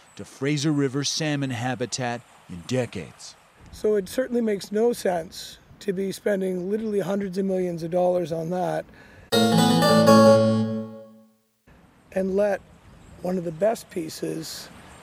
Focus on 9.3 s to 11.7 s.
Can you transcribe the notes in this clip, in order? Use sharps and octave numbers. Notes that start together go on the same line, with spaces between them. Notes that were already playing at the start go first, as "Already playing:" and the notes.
A2 A#3 A#4
E3
B3 B4
E3
D4 D5
A2
A2 C#4 C#5
A2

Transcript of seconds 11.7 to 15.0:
and let one of the best pieces